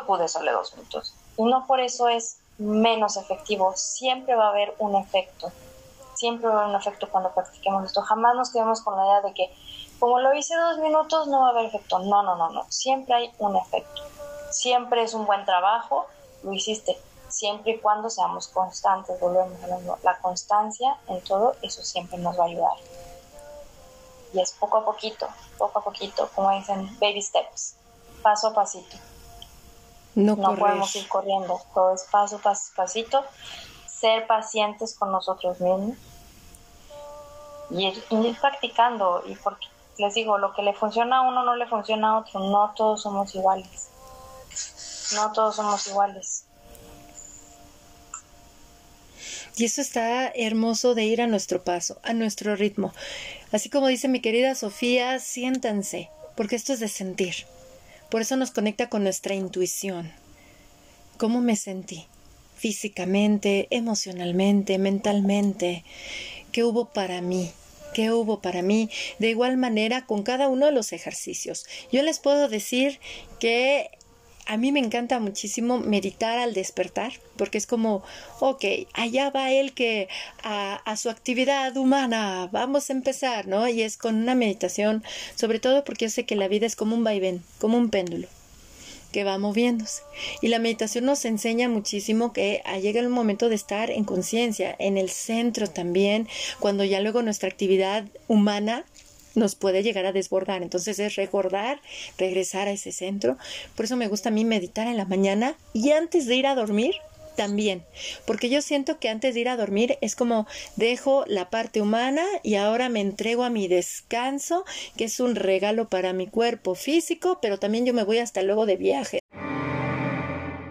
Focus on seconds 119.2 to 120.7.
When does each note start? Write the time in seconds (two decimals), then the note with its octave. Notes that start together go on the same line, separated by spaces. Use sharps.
119.34 F2 C3 D#3 G#3 C#4 D4